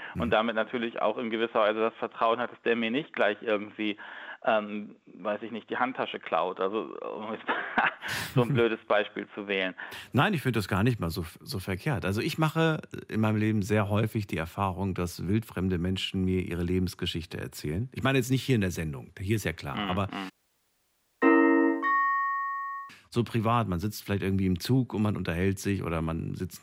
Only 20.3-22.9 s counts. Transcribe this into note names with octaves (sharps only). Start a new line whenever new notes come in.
C#4 E4 A#4 C6 A#6
C#6 A#6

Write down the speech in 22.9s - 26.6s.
so privat, man sitzt vielleicht irgendwie im Zug und man unterhält sich oder man sitzt